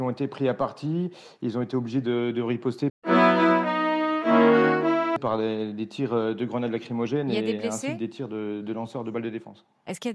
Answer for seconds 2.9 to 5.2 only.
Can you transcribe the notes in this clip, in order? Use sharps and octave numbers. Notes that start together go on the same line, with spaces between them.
F#3 B3 E4
E4
D#4
D#3 A#3 C#4 E4
F#4
E4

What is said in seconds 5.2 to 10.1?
par des, tirs euh, de grenades lacrymogènes et des ainsi des tirs de, de, lanceurs de balles de défense. Est-ce qu'il y a